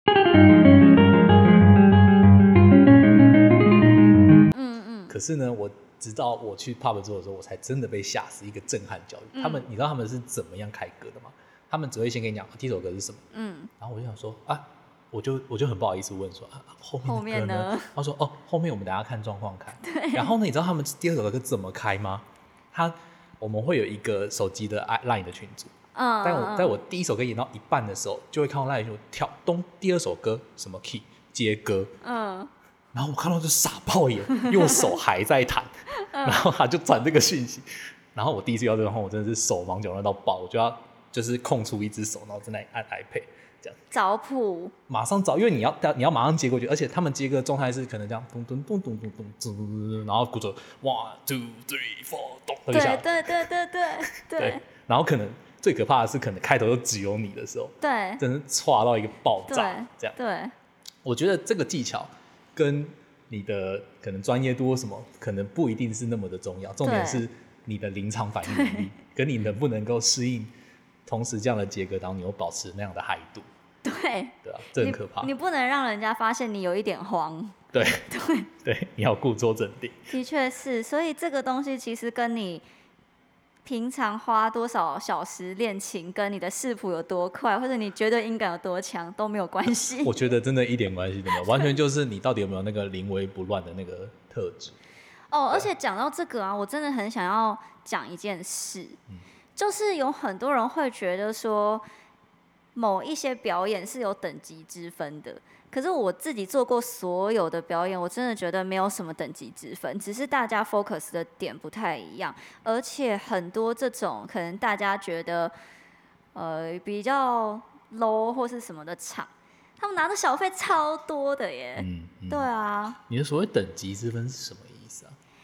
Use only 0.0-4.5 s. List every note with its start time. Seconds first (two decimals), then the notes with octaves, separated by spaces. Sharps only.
0.08 G#4
0.16 G4
0.26 F4
0.34 G2 D#4
0.49 F3 G#3
0.65 G2 C#4
0.81 F3 G#3
0.97 G2 A#4
1.13 F3 G#3
1.29 G2 G#4
1.45 F3 G#3
1.61 G2
1.76 G3
1.92 G2 G#4
2.08 G3
2.23 G2
2.40 G3
2.55 G2 F4
2.71 G3 C#4
2.87 A#2 C#4
3.03 G#3 D#4
3.19 A#2 C#4
3.34 G#3 D#4
3.50 A#2 F4
3.60 G#4
3.66 G#3
3.72 F4
3.82 A#2 D#4
3.98 G#3
4.14 G2
4.29 D#3 G#3